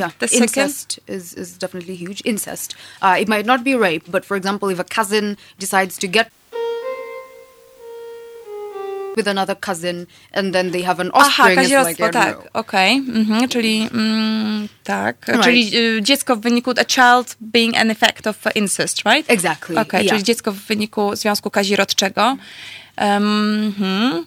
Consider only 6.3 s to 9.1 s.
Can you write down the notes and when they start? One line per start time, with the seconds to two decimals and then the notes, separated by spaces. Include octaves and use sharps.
6.52 A#4
6.84 C5
7.79 A#4
8.42 G#4
8.73 G4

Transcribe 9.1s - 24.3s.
with another cousin and then they have an Aha, offspring, it's like, tak, okej, mhm, czyli mm, tak, Right. czyli y, dziecko w wyniku, a child being an effect of incest, right? Exactly, Okej, yeah. czyli dziecko w wyniku związku kazirodczego. Um, mhm.